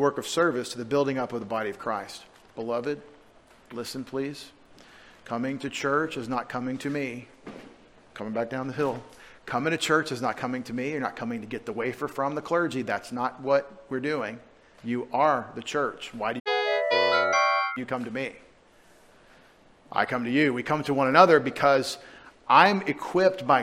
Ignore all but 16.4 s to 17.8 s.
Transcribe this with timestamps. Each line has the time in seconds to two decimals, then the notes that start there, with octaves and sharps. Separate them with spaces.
16.47 G#4 B4 F#5
16.65 D5 E5
16.91 F#2 B4
17.12 E6 F6 C#7
17.33 G5 C#6 C7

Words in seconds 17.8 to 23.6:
you come to me? I come to you. We come to one another because I'm equipped by